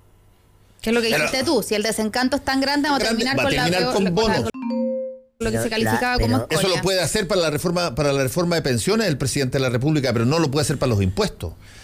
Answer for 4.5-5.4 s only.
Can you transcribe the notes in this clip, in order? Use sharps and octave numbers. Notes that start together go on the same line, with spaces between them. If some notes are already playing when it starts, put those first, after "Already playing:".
C4
A#3
C5